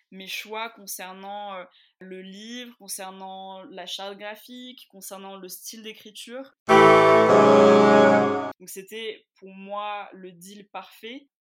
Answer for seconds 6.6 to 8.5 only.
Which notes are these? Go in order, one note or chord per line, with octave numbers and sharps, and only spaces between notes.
A2 E3 A3 G4
G#2 C3 F#3 G#3 C#4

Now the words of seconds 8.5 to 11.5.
Donc c'était pour moi le deal parfait